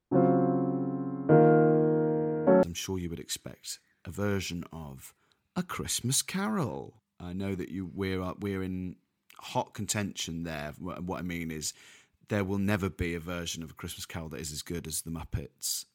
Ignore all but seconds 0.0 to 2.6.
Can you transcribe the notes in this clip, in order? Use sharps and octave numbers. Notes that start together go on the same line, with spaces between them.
C#3 F#3 C4 F4 C5
D#3 A#3 F4 A#4
F#3 A3 C#4 A4 C#5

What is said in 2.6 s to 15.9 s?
I'm sure you would expect, a version of a Christmas Carol. I know that you we're uh, we're in hot contention there. What, I mean is, there will never be a version of a Christmas Carol that is as good as the Muppets,